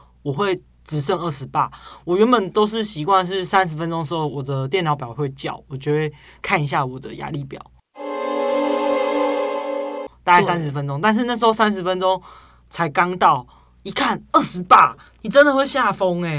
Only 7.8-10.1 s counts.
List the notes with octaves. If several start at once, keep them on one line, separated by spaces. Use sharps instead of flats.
B3 D4 G#4 A4 C5 C#5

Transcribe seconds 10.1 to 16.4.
大概三十分钟。但是那时候三十分钟才刚到，一看二十八，你真的会吓疯哎。